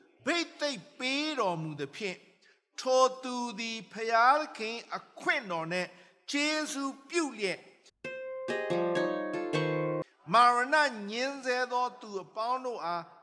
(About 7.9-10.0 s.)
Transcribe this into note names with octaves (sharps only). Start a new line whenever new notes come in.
C5
G4 G#4 D#5
F3 G3
D#4 C#5
F4 A4
D#3 B4 C5 C#6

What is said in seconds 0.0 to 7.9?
ဘိတ်သိက်ပေးတော်မူသဖြင့်ထိုသူသည်ဖျားသခင်အခွင့်တော်နှင့်ဂျေဇုပြုလျက်